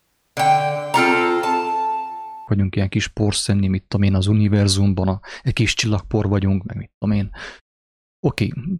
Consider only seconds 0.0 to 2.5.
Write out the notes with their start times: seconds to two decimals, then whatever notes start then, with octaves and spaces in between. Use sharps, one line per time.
0.37 D3 G5
0.94 C4 F4 A4 A#5
1.43 A5